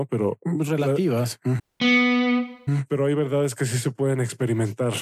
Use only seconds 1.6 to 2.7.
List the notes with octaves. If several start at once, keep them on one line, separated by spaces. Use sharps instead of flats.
B3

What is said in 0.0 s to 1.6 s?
Pero relativas.